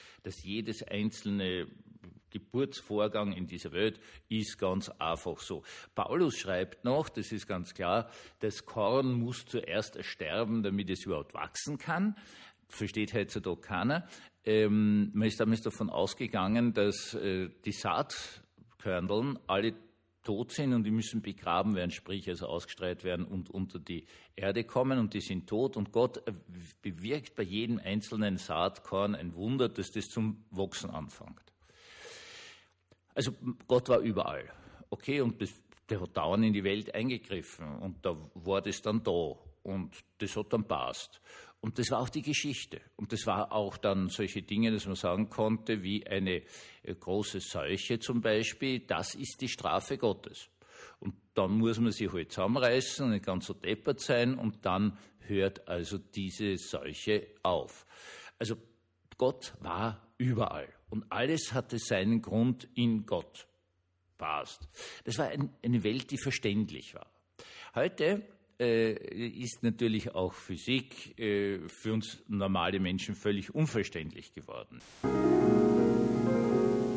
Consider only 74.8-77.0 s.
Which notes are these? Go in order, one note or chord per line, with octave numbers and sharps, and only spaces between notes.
C2 G#4
D#4
F4
F#4
A#2 G#3 G#4
C2 A#4
A#2 G#3 G#4
C5
A#4
G#4
C2 F#4